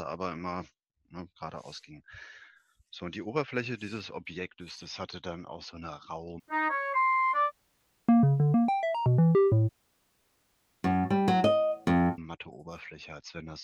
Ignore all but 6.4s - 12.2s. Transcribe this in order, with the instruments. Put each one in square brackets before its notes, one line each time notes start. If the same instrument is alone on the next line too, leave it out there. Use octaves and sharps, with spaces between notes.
[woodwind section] D#4
C#5
C6
D5
[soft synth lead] A#3
C#3
D3
A#3
G5
E5
A#5
B2
E3
G4
A2
[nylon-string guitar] F#2
G3
F#3
D#5
F2